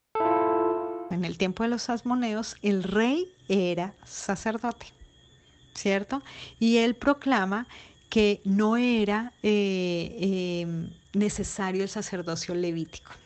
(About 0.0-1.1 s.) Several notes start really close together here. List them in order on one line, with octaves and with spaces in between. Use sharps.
A4 E4 F4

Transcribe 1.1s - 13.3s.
En el tiempo de los asmoneos, el rey era sacerdote, ¿cierto? Y él proclama que no era eh, em, necesario el sacerdocio levítico.